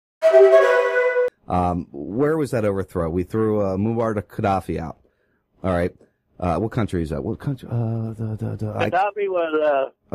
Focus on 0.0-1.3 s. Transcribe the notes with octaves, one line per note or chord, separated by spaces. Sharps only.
E5
G4
E5
C#5
B4